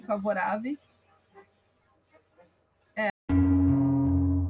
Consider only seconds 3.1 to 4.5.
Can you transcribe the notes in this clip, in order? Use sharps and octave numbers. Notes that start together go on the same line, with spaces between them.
F2 C#4
C3
F2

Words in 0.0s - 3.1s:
favoráveis é